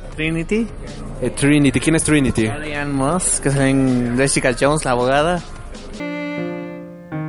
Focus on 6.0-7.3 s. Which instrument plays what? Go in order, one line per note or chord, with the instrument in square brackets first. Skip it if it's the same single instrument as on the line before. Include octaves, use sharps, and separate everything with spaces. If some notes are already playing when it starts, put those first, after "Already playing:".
Already playing: [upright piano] F3 [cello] D4
[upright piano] F3
D#3